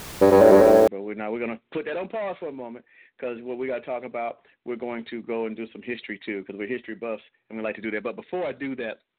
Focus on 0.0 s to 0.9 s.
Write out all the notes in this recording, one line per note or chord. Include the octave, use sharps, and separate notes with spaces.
G2
G2
A2
G2
A2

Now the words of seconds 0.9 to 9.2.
But we're now we're going to put that on pause for a moment because what we got to talk about, we're going to go and do some history too because we're history buffs and we like to do that. But before I do that,